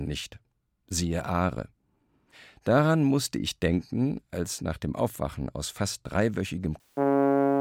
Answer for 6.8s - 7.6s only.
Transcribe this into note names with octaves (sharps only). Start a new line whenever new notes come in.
C#3